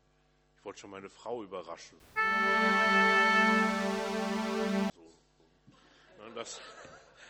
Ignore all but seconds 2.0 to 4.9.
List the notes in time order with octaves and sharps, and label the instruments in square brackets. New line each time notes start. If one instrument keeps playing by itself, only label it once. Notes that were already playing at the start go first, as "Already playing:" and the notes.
[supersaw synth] G3 A3 [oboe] A4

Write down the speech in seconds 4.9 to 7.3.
So. Das,